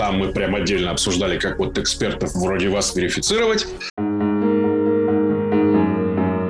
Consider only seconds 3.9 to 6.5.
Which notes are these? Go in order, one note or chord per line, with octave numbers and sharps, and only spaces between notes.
G#2
G#2
A#3
G#2
A#3
G#2
D#3
G#2
F#2
A#3
F#2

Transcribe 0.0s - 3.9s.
Там мы прям отдельно обсуждали, как вот экспертов вроде вас верифицировать,